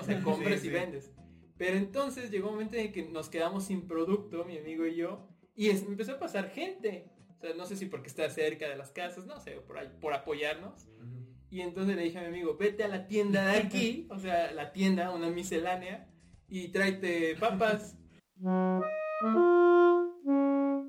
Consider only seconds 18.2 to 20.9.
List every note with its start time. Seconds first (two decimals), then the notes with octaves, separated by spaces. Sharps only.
18.39 F#3
18.80 D#5
19.22 A3
19.35 F4
20.24 C#4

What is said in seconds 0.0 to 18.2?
O sea, compras Sí, y vendes. Pero entonces llegó un momento en que nos quedamos sin producto, mi amigo y yo, y es- empezó a pasar gente. O sea, no sé si porque está cerca de las casas, no sé, por, ahí, por apoyarnos. Y entonces le dije a mi amigo, vete a la tienda de aquí, o sea, la tienda, una miscelánea, y tráete papas.